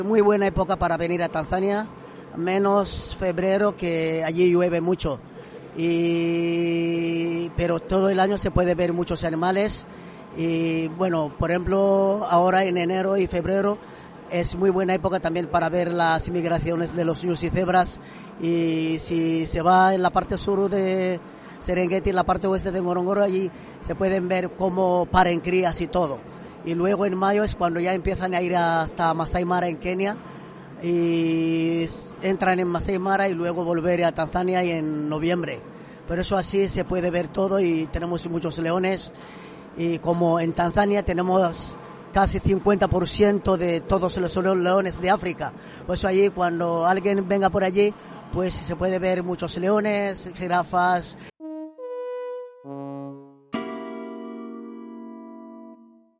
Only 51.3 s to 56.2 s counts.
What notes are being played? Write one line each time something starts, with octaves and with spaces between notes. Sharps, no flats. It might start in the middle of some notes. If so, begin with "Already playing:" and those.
D#4
B4
C#3
A#3 C#4 E4 F#4 G4 A#4